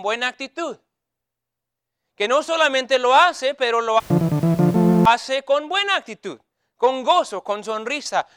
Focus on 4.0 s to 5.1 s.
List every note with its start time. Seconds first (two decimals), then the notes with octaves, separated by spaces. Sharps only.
4.10 D3 F3
4.21 E3
4.32 D3
4.43 E3
4.59 D3 F3
4.74 F3 A3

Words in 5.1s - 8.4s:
hace con buena actitud, con gozo, con sonrisa.